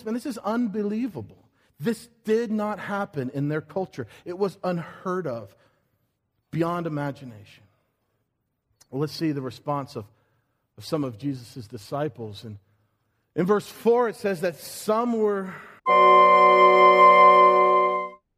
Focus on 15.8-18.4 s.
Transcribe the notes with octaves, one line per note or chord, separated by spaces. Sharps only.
F#3 B3 F#4 D5 C6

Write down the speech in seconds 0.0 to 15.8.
Man, this is unbelievable. This did not happen in their culture. It was unheard of, beyond imagination. Well, let's see the response of, of some of Jesus' disciples. And in verse 4, it says that some were